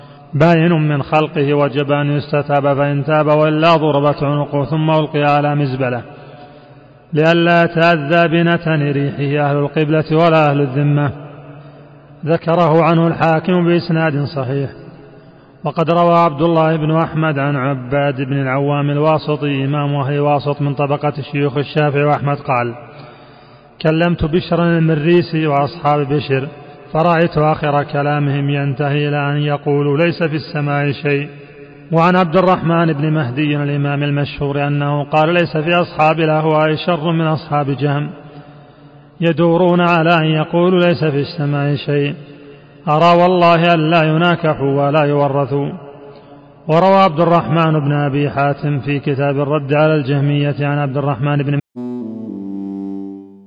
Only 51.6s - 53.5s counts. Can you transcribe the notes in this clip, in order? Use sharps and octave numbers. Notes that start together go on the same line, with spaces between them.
B2
A2
G2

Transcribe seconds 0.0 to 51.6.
باين من خلقه وجب أن يستتاب فإن تاب وإلا ضربت عنقه ثم ألقي على مزبلة. لئلا يتأذى بنتن ريحه أهل القبلة ولا أهل الذمة. ذكره عنه الحاكم بإسناد صحيح. وقد روى عبد الله بن أحمد عن عباد بن العوام الواسطي إمام أهل واسط من طبقة شيوخ الشافعي وأحمد قال كلمت بشرا المريسي وأصحاب بشر فرأيت آخر كلامهم ينتهي إلى أن يقولوا ليس في السماء شيء. وعن عبد الرحمن بن مهدي الإمام المشهور أنه قال ليس في أصحاب الأهواء شر من أصحاب جهم. يدورون على أن يقولوا ليس في السماء شيء. أرى والله أن لا يناكحوا ولا يورثوا. وروى عبد الرحمن بن أبي حاتم في كتاب الرد على الجهمية عن عبد الرحمن بن